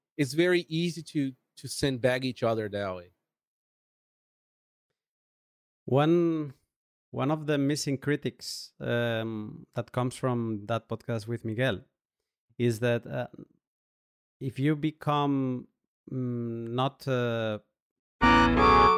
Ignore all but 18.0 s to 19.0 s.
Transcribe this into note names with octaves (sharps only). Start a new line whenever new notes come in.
D1 A1 E3 B3 C#4 A#5 D6 F#6
B2 F#3 C#4 G#4 A4 D6